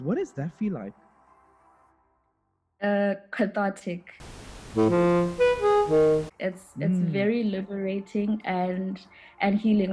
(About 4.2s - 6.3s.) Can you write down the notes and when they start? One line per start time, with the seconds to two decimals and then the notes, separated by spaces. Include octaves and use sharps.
4.76 A2
4.90 F3
5.40 B4
5.60 G#4
5.89 D#3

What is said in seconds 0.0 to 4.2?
What does that feel like? Uh, cathartic.